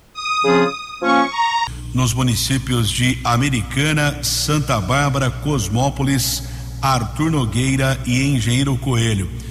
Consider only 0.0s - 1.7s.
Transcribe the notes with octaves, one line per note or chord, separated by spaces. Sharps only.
D#6
C#3 F3 C4 F4 G#4
F3 A#3 C#4 C#6
A#5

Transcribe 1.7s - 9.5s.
nos municípios de Americana, Santa Bárbara, Cosmópolis, Artur Nogueira e Engenheiro Coelho.